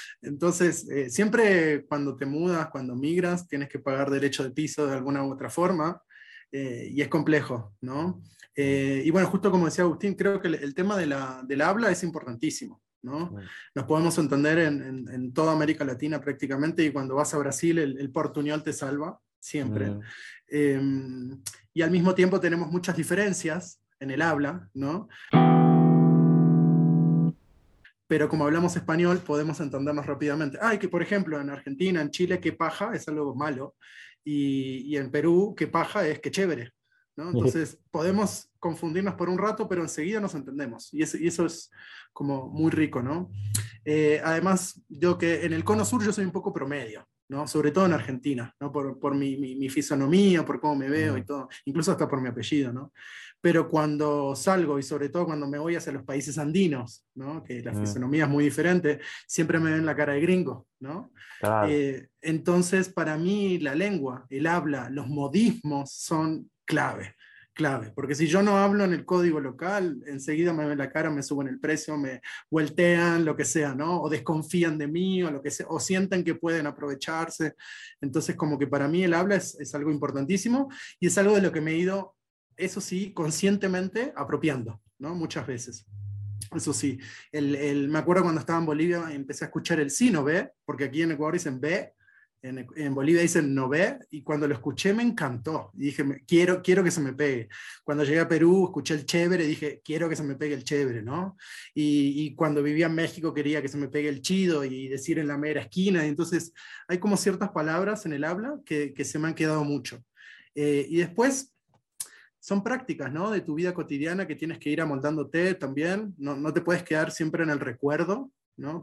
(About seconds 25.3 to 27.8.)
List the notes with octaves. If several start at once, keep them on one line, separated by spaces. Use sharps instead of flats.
D3 E3 B3 F#4 G5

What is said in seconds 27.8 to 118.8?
Pero como hablamos español podemos entendernos rápidamente. Ay, que por ejemplo en Argentina, en Chile, qué paja es algo malo. Y, y en Perú, qué paja es que chévere. Entonces podemos confundirnos por un rato, pero enseguida nos entendemos. Y eso, y eso es como muy rico, ¿no? Eh, además, yo que en el cono sur yo soy un poco promedio, ¿no? Sobre todo en Argentina, ¿no? Por, por mi, mi, fisonomía, por cómo me veo y todo, incluso hasta por mi apellido, ¿no? Pero cuando salgo y sobre todo cuando me voy hacia los países andinos, ¿no? Que la fisonomía es muy diferente, siempre me ven la cara de gringo, ¿no? Eh, entonces, para mí la lengua, el habla, los modismos son clave, clave, porque si yo no hablo en el código local, enseguida me ven la cara, me suben el precio, me voltean, lo que sea, ¿no? O desconfían de mí, o lo que sea, o sienten que pueden aprovecharse. Entonces, como que para mí el habla es, algo importantísimo y es algo de lo que me he ido, eso sí, conscientemente apropiando, ¿no? Muchas veces. Eso sí, el, me acuerdo cuando estaba en Bolivia empecé a escuchar el sí, no ve, porque aquí en Ecuador dicen ve, en, Bolivia dicen no ve, y cuando lo escuché me encantó. Y dije, quiero, quiero que se me pegue. Cuando llegué a Perú, escuché el chévere, dije, quiero que se me pegue el chévere, ¿no? Y, cuando vivía en México quería que se me pegue el chido y decir en la mera esquina. Y entonces hay como ciertas palabras en el habla que, que se me han quedado mucho. Eh, y después son prácticas, ¿no? De tu vida cotidiana que tienes que ir amoldándote también. No, no te puedes quedar siempre en el recuerdo, ¿no?